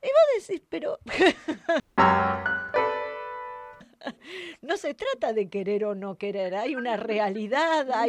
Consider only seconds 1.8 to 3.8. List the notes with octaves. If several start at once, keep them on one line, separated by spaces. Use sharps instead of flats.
C#2 F#2 G4 C#5 A#5 E6
F#6
A4 B4 D5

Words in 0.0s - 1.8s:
Y vos decís, pero